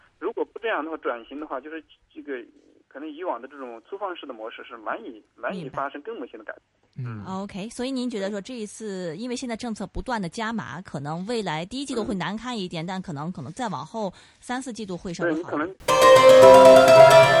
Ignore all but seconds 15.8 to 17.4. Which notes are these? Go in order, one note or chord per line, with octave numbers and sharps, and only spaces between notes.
D#3 C5 D5
A#4 C5
C4 C5 D5
C#5 D#5
G3 E5
F5
D#3 E5
F5
E5
C#3 F5
D5 E5
F3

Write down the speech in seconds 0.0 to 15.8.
如果不这样的话，转型的话，就是这个可能以往的这种粗放式的模式是难以难以发生根本性的改变。嗯 OK，所以您觉得说这一次，因为现在政策不断的加码，可能未来第一季度会难看一点，但可能可能再往后三四季度会稍微好一点。